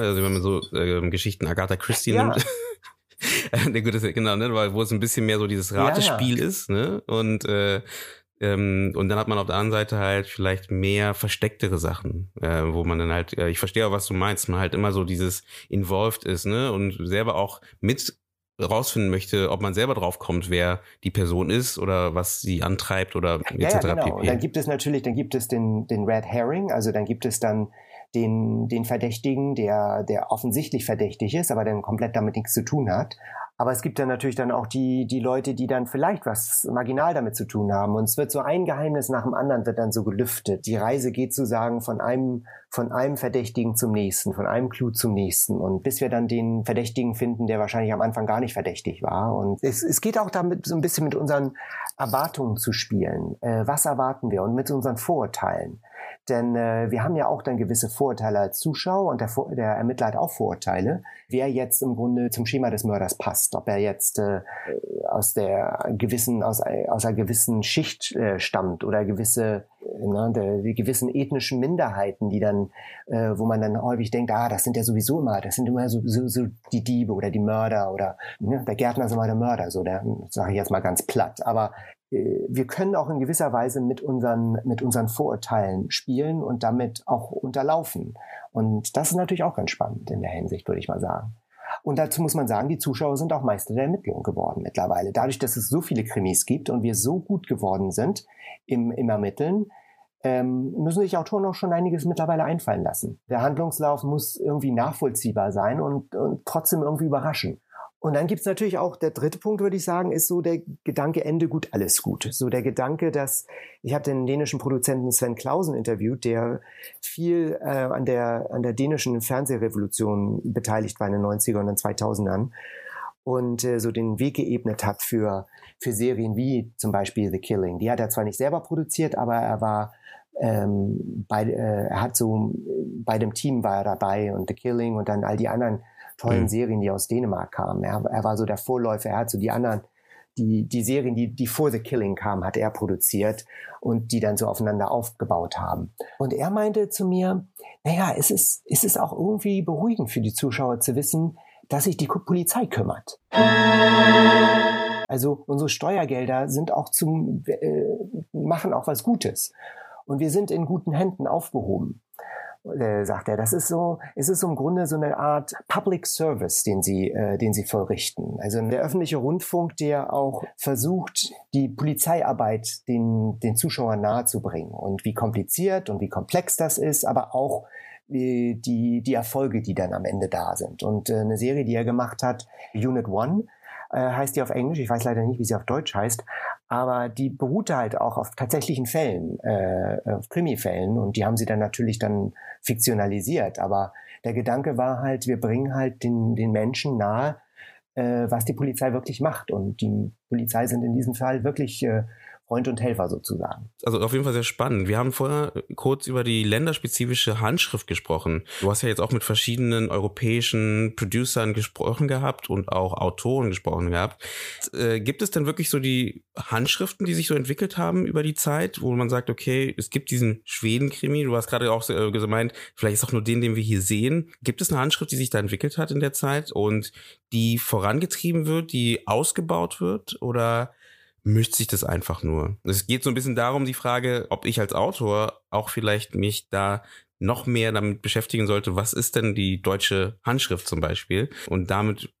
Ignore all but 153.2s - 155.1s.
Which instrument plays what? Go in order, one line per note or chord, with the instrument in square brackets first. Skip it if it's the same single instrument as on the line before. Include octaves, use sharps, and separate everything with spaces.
[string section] A#2 A3 E5 A#5 G#6 A6